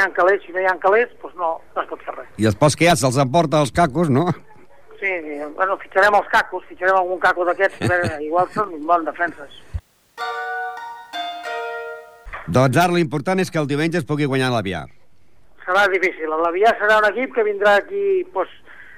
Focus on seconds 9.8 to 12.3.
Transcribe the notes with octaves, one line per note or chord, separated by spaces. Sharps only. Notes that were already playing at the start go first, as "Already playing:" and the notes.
A#4 D5 F5 F#5
A#5
D#4 F5 G6
A#4 D#5 F5